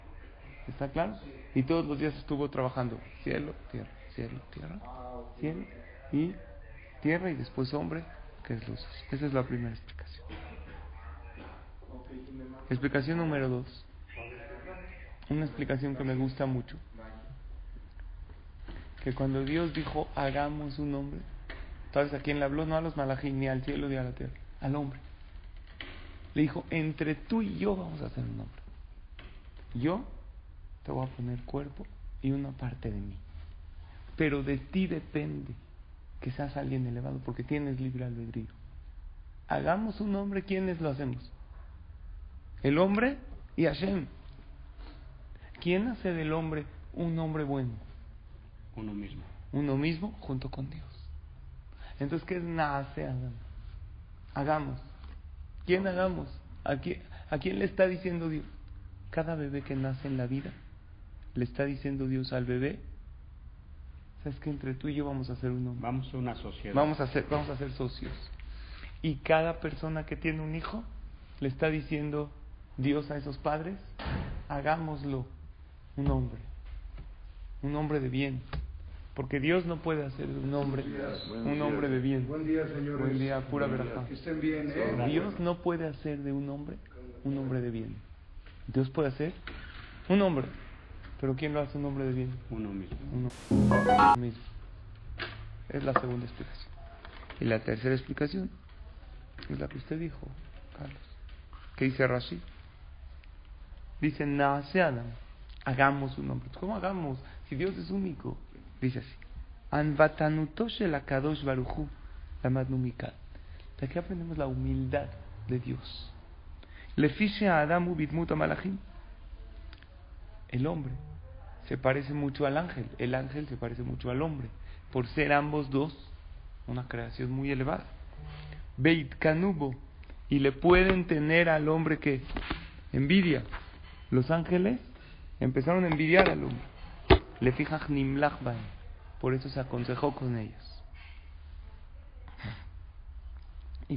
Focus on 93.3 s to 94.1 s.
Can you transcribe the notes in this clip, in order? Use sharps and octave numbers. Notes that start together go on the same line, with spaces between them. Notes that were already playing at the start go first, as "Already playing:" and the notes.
E1
C#5
B4 F#5
G#5 A#5 C#6 E6 F6